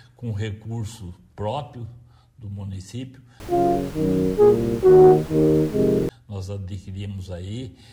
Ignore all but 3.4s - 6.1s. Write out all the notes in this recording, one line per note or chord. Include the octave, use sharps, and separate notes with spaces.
F#2 C#3 F4
F#2 D#3
C2 A#2 G#4
D#2 D#3 F#4
D#2 D#3
F2 C3 D#3 G#3